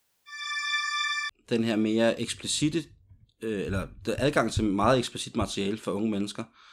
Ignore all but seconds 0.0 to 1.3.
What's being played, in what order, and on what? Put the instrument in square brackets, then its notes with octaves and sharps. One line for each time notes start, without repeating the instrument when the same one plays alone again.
[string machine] D6 A6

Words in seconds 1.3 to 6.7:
den her mere eksplicite, øh, eller adgang til meget eksplicit materiale for unge mennesker,